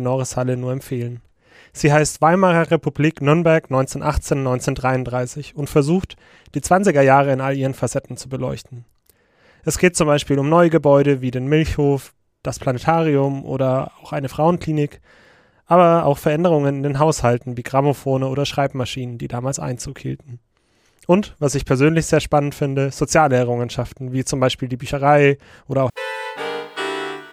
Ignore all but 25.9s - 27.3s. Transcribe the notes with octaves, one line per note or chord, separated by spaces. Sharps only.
A4 B4 C5
D3 G3 G#3 B3 G#4 A#4
D3 A#3 E4 F#4 G4